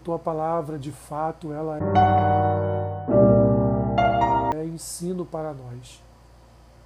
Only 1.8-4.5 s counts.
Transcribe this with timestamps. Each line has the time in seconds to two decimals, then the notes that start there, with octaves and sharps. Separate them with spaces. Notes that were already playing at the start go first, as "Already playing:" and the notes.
Already playing: G2 D#3 F#3
1.95 F#5
2.18 F#5
3.08 C2 A#2 G3
3.98 F5
4.21 A#5